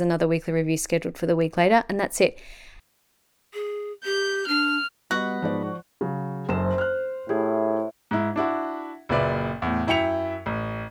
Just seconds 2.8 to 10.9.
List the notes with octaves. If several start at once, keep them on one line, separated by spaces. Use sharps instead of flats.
G#4
G4 G6
D4 F6
G3 B3 F#4 D#5 F#6
G#2 F3 D5
C#3 F#3
F#1 F#2 C5 E7
F6 F#6
A2 E4 G4 G#4
G#2 E4
D4 E4 F#4
F#1 A#2 B4 D5 E5
E2 A2
F#2 E4 E5 G5 C#7 F7
A1